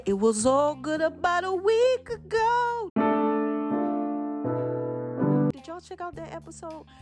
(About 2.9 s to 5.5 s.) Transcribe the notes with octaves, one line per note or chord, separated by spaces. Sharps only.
A3 D4 A4
A3 D4 F4 A4
B2 B3 E4 A4
D3 G3 B3 D4